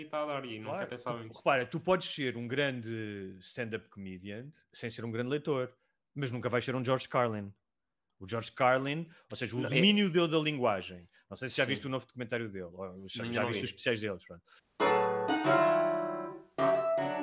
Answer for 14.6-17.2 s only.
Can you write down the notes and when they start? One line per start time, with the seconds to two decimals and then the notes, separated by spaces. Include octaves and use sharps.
14.80 A2 F#3 G#4 B4 C#5 A5
15.28 D#4 F#5
15.44 D#3 F#3 G3 E4 F4 C#5
16.58 F#2 F#3 G4 E5
16.74 E5
16.97 F#3 D4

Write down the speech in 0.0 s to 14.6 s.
estar a dar e nunca Claro, pensava tu, nisso. repara, tu podes ser um grande stand-up comedian sem ser um grande leitor, mas nunca vais ser um George Carlin. O George Carlin, ou seja, o Não, é- domínio dele da linguagem. Não sei se já Sim. viste o novo documentário dele, ou já, já viste vi. os especiais deles. pronto.